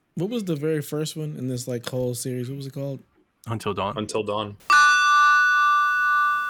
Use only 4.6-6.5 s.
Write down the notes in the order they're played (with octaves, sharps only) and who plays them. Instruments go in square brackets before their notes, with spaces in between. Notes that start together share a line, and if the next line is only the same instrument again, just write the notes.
[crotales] D6 F#6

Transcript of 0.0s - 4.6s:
What was the very first one in this like whole series? What was it called? until dawn. Until dawn.